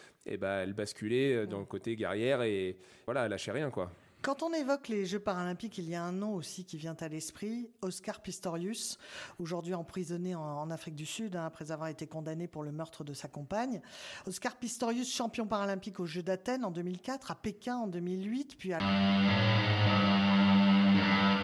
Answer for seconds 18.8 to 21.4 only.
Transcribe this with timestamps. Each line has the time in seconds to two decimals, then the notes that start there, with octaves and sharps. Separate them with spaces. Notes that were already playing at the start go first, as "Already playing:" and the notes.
Already playing: G2
19.28 A2
19.58 G#2
19.86 G2
20.95 F#2
21.03 G2